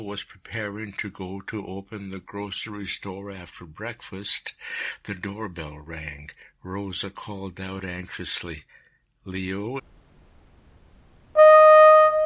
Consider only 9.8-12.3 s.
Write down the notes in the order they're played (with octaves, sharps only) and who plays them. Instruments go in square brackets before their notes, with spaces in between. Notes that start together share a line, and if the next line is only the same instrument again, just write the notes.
[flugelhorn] D#5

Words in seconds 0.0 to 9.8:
was preparing to go to open the grocery store after breakfast, the doorbell rang. Rosa called out anxiously. Leo